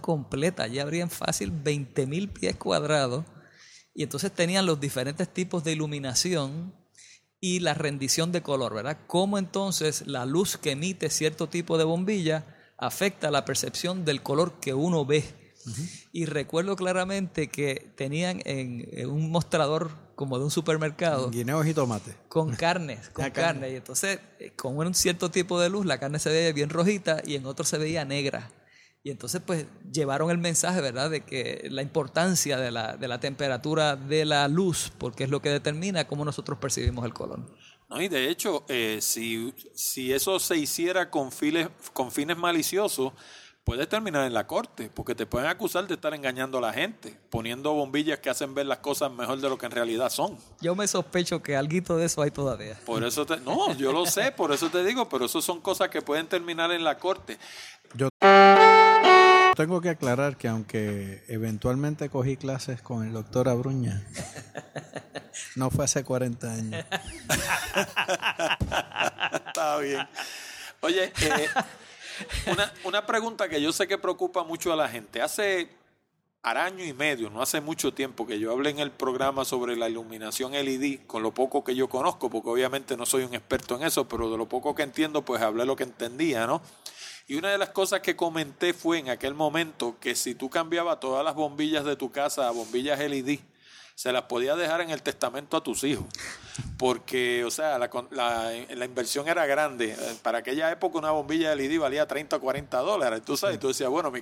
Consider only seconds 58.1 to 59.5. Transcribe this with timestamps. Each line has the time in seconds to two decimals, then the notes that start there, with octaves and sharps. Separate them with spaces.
58.22 G3
58.58 A4
59.03 F#4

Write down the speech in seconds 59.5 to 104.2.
tengo que aclarar que aunque eventualmente cogí clases con el doctor Abruña, no fue hace 40 años. Está bien. Oye, eh, una, una pregunta que yo sé que preocupa mucho a la gente. Hace año y medio, no hace mucho tiempo que yo hablé en el programa sobre la iluminación LED, con lo poco que yo conozco, porque obviamente no soy un experto en eso, pero de lo poco que entiendo, pues hablé lo que entendía, ¿no? Y una de las cosas que comenté fue en aquel momento que si tú cambiabas todas las bombillas de tu casa a bombillas LED, se las podías dejar en el testamento a tus hijos. Porque, o sea, la, la, la, inversión era grande. Para aquella época una bombilla LED valía 30 o 40 dólares. Tú sabes, tú decías, bueno, mi